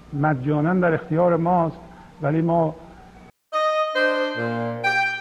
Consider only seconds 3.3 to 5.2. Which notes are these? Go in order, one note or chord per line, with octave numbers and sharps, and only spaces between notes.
D#5
D4 C5
A#2
G5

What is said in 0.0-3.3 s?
مجانا در اختیار ماست ولی ما